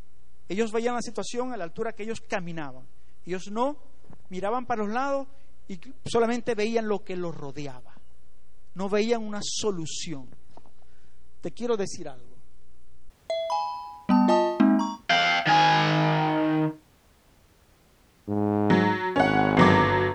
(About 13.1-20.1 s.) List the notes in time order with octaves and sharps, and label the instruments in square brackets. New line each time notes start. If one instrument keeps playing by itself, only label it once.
[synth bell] E5
G#5 B5
G3 B3 A5
F4 D#5 G#5 A5 D#6
G#3 A#3 C4 D#4
A#5 C#6
[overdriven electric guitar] F5 G5
D#3 G#5
[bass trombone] G#2
[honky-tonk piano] F#3
[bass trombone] G#1 [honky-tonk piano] C#4 F#5
[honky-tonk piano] G1 F#3 D6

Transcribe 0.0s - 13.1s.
Ellos veían la situación a la altura que ellos caminaban. Ellos no miraban para los lados y solamente veían lo que los rodeaba. No veían una solución. Te quiero decir algo.